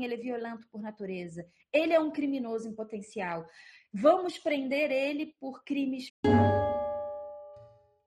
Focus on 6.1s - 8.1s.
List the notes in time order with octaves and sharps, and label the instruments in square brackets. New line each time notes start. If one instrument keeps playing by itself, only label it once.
[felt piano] G1 D#2 [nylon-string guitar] G#4
[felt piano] D5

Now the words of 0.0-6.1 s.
ele é violento por natureza. Ele é um criminoso em potencial. Vamos prender ele por crimes